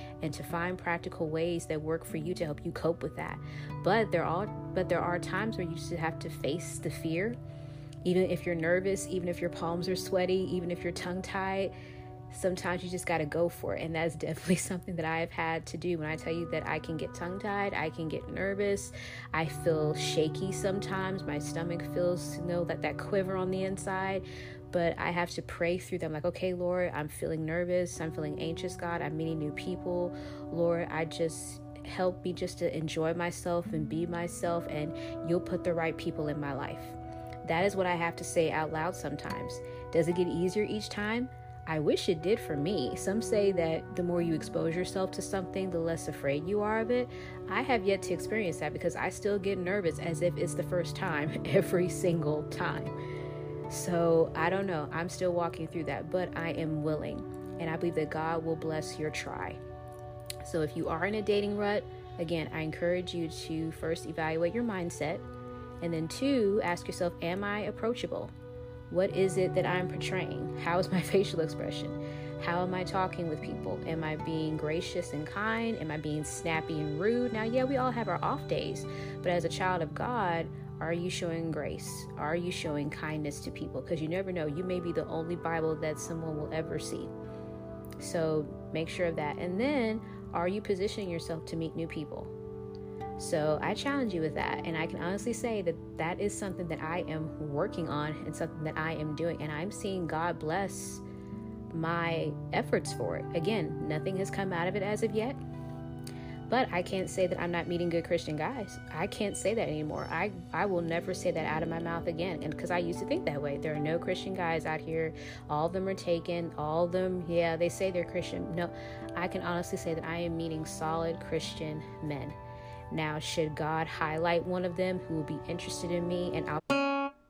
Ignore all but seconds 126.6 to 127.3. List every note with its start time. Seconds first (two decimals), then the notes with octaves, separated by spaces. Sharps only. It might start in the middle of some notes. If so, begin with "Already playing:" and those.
126.70 C#4